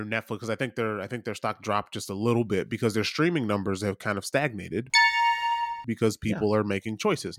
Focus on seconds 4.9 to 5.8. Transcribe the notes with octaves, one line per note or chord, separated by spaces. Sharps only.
A#5 A6 C#7